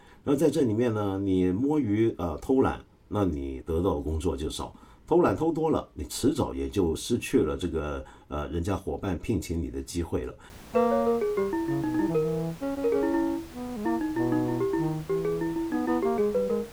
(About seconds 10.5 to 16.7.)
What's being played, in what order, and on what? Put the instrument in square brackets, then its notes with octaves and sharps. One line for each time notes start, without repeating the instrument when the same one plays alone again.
[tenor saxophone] A#3 [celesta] B4
[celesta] C#5
A#4
G#4
[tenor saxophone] G3 [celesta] G4
[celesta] E4
[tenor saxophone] C#3 [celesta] E4
[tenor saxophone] B2 [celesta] D#4
[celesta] D#4
[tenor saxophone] G3 [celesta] E4
[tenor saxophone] E3
[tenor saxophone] D#3 [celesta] A#4
[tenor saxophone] E3
C#4
C#4
[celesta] A#4
[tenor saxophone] C#4 [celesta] G#4
[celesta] E4
E4
[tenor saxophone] B3
G#3
[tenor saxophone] A#3 [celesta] E4
[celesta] D#4
[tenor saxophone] B2 [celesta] E4
[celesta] D#4
E4
G4
E4
[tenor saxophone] D#3
[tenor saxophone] E3 [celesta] G4
[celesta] G#4
E4
E4
[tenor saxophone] B3 [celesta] D#4
[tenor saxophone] B3 [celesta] E4
[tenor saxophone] A#3 [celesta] G4
[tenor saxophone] G#3 [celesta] G#4
[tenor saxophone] G3 [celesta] B4
[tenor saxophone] G#3 [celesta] A#4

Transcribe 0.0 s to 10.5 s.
然后在这里面呢，你摸鱼呃偷懒，那你得到的工作就少；偷懒偷多了，你迟早也就失去了这个呃人家伙伴聘请你的机会了。